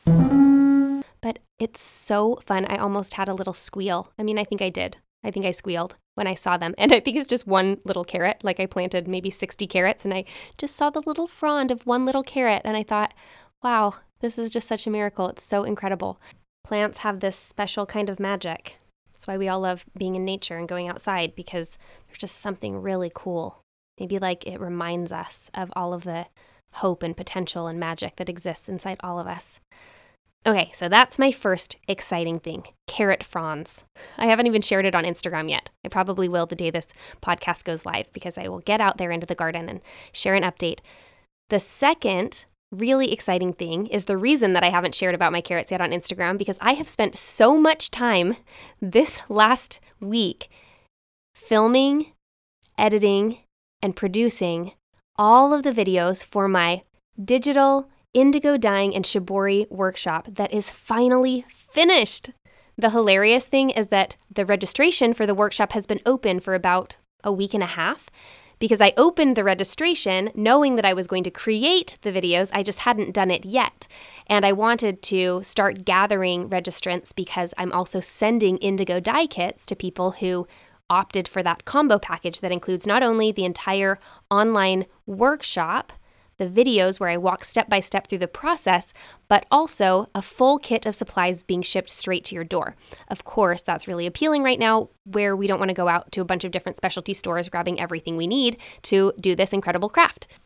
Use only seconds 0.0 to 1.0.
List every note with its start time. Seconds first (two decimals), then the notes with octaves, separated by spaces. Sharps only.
0.07 E3
0.19 C4
0.31 C#4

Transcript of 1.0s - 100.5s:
But it's so fun. I almost had a little squeal. I mean, I think I did. I think I squealed when I saw them. And I think it's just one little carrot. Like I planted maybe 60 carrots and I just saw the little frond of one little carrot. And I thought, wow, this is just such a miracle. It's so incredible. Plants have this special kind of magic. That's why we all love being in nature and going outside because there's just something really cool. Maybe like it reminds us of all of the hope and potential and magic that exists inside all of us. Okay, so that's my first exciting thing carrot fronds. I haven't even shared it on Instagram yet. I probably will the day this podcast goes live because I will get out there into the garden and share an update. The second really exciting thing is the reason that I haven't shared about my carrots yet on Instagram because I have spent so much time this last week filming, editing, and producing all of the videos for my digital indigo dyeing and shibori workshop that is finally finished. The hilarious thing is that the registration for the workshop has been open for about a week and a half because I opened the registration knowing that I was going to create the videos. I just hadn't done it yet. And I wanted to start gathering registrants because I'm also sending indigo dye kits to people who opted for that combo package that includes not only the entire online workshop the videos where I walk step by step through the process, but also a full kit of supplies being shipped straight to your door. Of course, that's really appealing right now, where we don't want to go out to a bunch of different specialty stores grabbing everything we need to do this incredible craft.